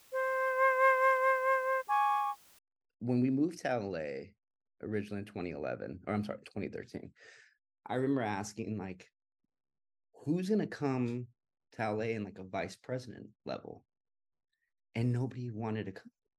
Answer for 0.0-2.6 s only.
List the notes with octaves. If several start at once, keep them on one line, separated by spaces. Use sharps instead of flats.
C5
G#5 C#6 D6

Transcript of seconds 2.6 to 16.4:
when we moved to LA originally in 2011 or I'm sorry 2013, I remember asking like who's gonna come to LA in like a vice president level and nobody wanted to come.